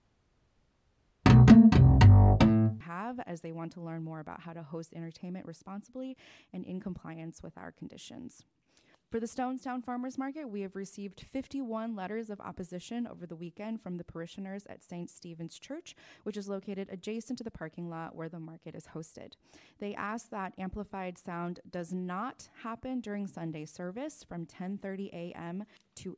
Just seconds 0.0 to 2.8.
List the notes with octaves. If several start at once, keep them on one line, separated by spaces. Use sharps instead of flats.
B1 A3
A3 A#3
F1 C2
G1
A2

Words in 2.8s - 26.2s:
have as they want to learn more about how to host entertainment responsibly and in compliance with our conditions. For the Stonestown Farmers Market, we have received 51 letters of opposition over the weekend from the parishioners at St. Stephen's Church, which is located adjacent to the parking lot where the market is hosted. They ask that amplified sound does not happen during Sunday service from 10:30 a.m. to